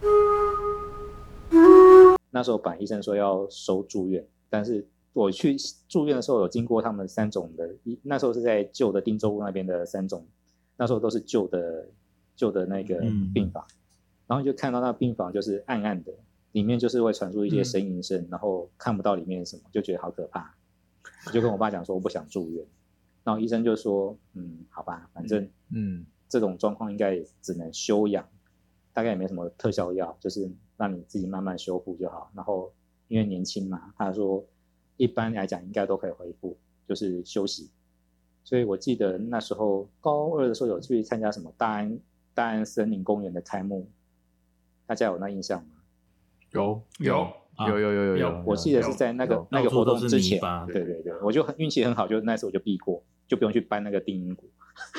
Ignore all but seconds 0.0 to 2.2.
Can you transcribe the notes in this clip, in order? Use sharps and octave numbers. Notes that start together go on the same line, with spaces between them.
G#4
E4
F#4